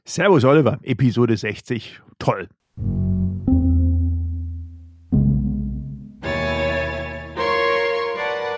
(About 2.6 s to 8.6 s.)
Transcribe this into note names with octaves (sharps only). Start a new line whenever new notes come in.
F#1
E2 C4
B1 C#3 G#3 B3
D#2 B2 E4 C#5 G#5 A6
F4 A#4 C#5 C6 C#6
A#4 B4 D5 F#5 A5